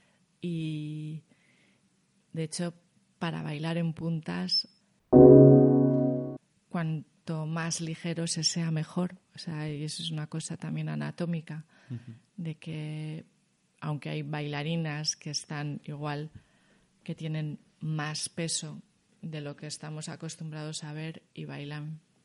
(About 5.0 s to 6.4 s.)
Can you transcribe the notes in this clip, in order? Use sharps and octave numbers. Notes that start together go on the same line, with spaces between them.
C#3 B3 D#4 F#4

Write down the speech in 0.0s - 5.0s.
y de hecho para bailar en puntas